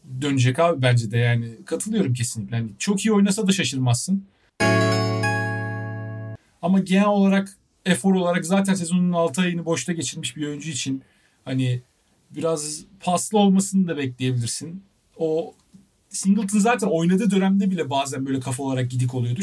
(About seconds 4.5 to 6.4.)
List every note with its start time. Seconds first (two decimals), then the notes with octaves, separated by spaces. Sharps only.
4.60 A2 F#3 C#4 G#5
4.81 E5
4.92 F#5
5.23 G#5